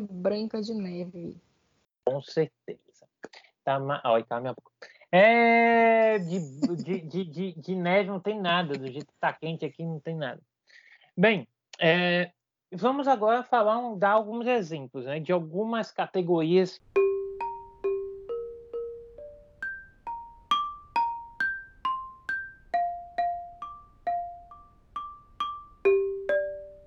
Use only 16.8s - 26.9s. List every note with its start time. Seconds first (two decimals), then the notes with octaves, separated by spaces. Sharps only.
16.96 G4
17.41 A#5
17.84 G4
18.29 A#4
18.74 A#4
19.18 D5
19.62 G6
20.07 A#5
20.51 D6
20.96 A#5
21.40 G6
21.85 C6
22.29 G6
22.74 F5
23.18 F5
23.62 D6
24.07 F5
24.51 D6
24.96 D6
25.40 D6
25.85 G4
26.29 D5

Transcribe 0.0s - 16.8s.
Branca de Neve. Com certeza. Tá, olha, tá minha boca. É, de, de, de, de, de neve não tem nada, do jeito que tá quente aqui não tem nada. Bem, é, Vamos agora falar, dar alguns exemplos né, de algumas categorias